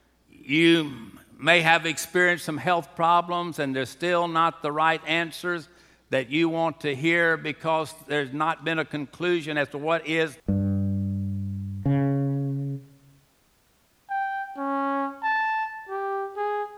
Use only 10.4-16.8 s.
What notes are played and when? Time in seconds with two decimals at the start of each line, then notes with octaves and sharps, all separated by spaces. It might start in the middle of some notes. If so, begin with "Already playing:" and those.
10.48 G2
11.86 C#3
14.10 G5
14.57 C#4
15.23 A5
15.89 G4
16.37 G#4